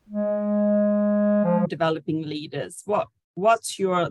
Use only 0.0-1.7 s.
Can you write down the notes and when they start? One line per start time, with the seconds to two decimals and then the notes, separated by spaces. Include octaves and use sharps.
0.09 G#3
1.44 F3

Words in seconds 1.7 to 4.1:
developing leaders? What what's your